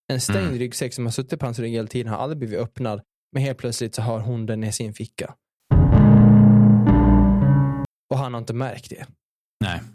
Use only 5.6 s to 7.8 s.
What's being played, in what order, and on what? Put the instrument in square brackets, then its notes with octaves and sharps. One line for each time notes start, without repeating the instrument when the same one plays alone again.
[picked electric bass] F#1 B1 E2 C#3
A#2 D3 G#3
A#1 G3 D4
C#3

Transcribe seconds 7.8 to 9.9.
Och han har inte märkt det. Nej.